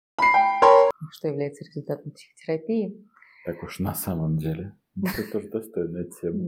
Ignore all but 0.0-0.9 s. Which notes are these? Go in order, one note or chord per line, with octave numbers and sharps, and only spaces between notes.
B5 C7
G5
A#4 C#5 G5 A5 B5 C6